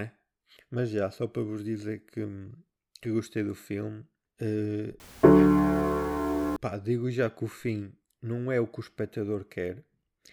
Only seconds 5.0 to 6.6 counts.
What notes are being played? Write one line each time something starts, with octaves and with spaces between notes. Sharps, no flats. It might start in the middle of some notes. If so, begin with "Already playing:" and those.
D2 D3 F#3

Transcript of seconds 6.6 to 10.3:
pá, digo já que o fim não é o que o espectador quer,